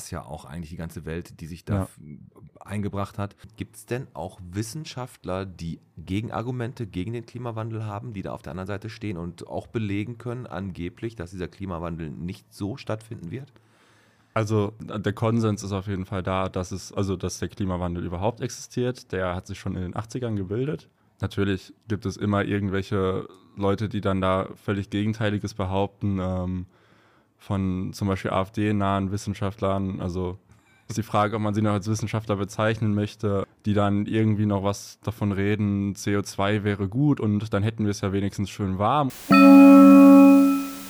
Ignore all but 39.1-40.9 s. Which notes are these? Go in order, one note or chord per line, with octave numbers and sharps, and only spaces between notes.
G3 C#4 E6 D#7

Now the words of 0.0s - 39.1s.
es ja auch eigentlich die ganze Welt, die sich da Ja. eingebracht hat. Gibt es denn auch Wissenschaftler, die Gegenargumente gegen den Klimawandel haben, die da auf der anderen Seite stehen und auch belegen können, angeblich, dass dieser Klimawandel nicht so stattfinden wird? Also der Konsens ist auf jeden Fall da, dass es, also dass der Klimawandel überhaupt existiert. Der hat sich schon in den 80ern gebildet. Natürlich gibt es immer irgendwelche Leute, die dann da völlig Gegenteiliges behaupten, ähm, von zum Beispiel AfD-nahen Wissenschaftlern. Also ist die Frage, ob man sie noch als Wissenschaftler bezeichnen möchte, die dann irgendwie noch was davon reden, CO2 wäre gut und dann hätten wir es ja wenigstens schön warm